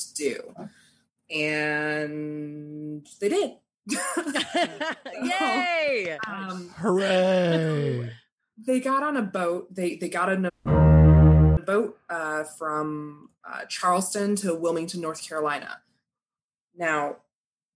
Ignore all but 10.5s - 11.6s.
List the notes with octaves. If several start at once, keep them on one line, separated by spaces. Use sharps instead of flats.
D#2 D#3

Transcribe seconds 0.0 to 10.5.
to do, and they did. Yay! um, Hooray! they got on a boat. They they got on a